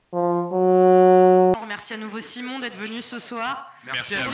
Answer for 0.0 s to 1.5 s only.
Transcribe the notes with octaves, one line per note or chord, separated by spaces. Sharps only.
F3
F#3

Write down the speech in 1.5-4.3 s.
On remercie à nouveau Simon d'être venu ce soir. Merci à vous.